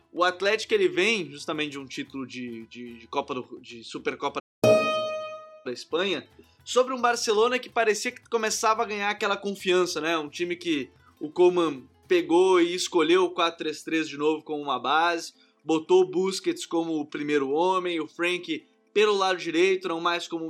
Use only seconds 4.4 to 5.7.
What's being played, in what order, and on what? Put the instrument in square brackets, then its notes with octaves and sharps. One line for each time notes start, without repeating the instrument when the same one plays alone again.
[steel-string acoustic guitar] D#5